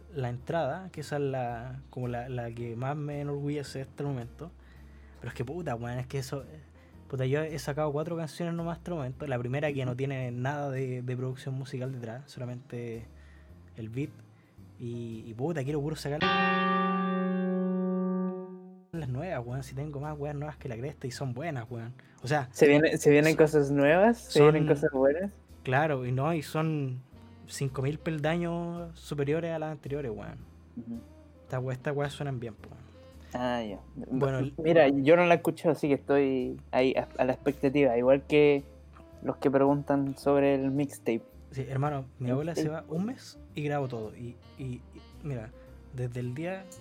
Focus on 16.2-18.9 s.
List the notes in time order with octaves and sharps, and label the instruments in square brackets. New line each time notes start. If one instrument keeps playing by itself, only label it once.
[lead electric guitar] F#3 G4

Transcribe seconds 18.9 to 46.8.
las nuevas, weón. Si tengo más weas nuevas que la cresta y son buenas, weón. O sea, ¿Se, viene, ¿Se vienen Son- cosas nuevas? ¿Se son- vienen cosas buenas? claro, y no, y son 5000 peldaños superiores a las anteriores, weón. Estas weas, estas weas suenan bien, pues. Ah, ya. Bueno, Mira, yo no la he escuchado, así que estoy ahí a, a la expectativa. Igual que los que preguntan sobre el mixtape. Sí, hermano, mi El- abuela se va un mes y grabo todo. Y, y- y, mira, desde el día